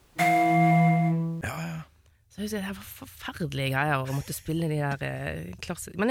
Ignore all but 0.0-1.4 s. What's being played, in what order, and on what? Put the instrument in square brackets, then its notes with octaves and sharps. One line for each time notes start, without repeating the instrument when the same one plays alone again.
[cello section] E3 [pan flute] F5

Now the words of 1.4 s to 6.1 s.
Ja, ja. Så jeg husker det var forferdelige greier å måtte spille de der eh, klassiske Men